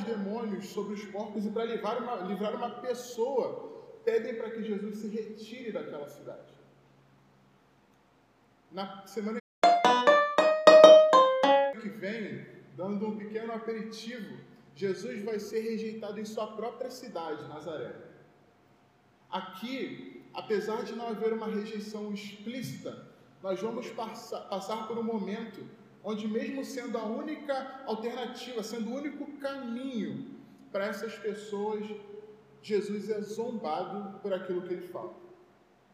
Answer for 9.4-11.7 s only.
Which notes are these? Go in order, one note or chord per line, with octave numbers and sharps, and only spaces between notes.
F5
B3
D5
D#5
D#5
D#5
C5
C#4